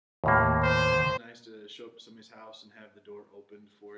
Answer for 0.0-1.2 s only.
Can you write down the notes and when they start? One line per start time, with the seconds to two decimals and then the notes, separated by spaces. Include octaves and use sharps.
0.24 D#2 A2 A#3
0.63 C5